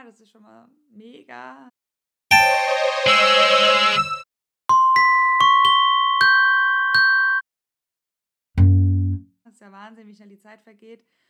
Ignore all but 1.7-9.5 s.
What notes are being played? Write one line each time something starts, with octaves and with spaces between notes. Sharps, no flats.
C5 C#5 D#5 G5 A5
G#3 E6
C6
B6
C#6
G7
G6
G6
F#2 A#3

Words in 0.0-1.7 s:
Das ist schon mal mega.